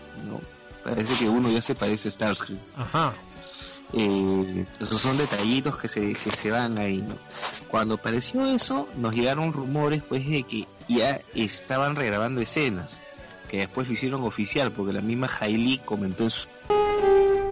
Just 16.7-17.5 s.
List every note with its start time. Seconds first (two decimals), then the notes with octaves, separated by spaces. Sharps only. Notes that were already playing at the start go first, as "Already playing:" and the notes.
Already playing: G#4
17.01 G4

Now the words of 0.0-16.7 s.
¿no? Parece que uno ya se parece a Starscream. Ajá. Eh, esos son detallitos que se, que se van ahí, ¿no? Cuando apareció eso, nos llegaron rumores, pues, de que ya estaban regrabando escenas, que después lo hicieron oficial, porque la misma Hailey comentó en su,